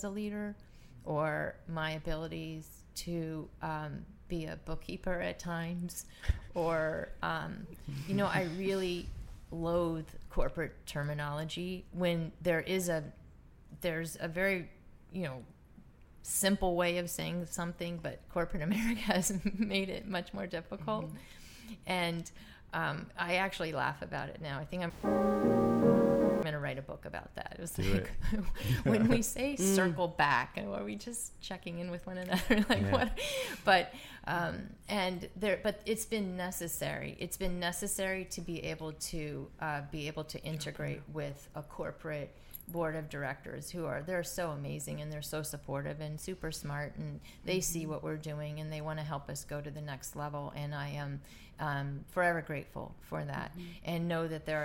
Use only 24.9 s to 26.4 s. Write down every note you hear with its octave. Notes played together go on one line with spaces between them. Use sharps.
G#3 D#4 G4 C#5
A#2 F3 A#3 D#4 G4
D#3 G3 A#3 C#4
F3 G#3 D#4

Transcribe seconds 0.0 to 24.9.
a leader or my abilities to um, be a bookkeeper at times. Or, um, you know, I really loathe corporate terminology when there is a there's a very you know simple way of saying something, but corporate America has made it much more difficult. Mm-hmm. And um, I actually laugh about it now. I think I'm